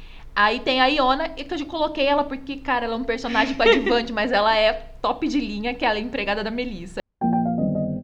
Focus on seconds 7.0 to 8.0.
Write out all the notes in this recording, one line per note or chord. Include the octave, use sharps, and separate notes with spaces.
A#1 A#2 F3 A#3 G5
G5
F5
G1 G2 D#3 C4 D#5
D#5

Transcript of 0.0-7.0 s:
Aí tem a Iona, e que eu já coloquei ela porque, cara, ela é um personagem coadjuvante, mas ela é top de linha, que ela é empregada da Melissa.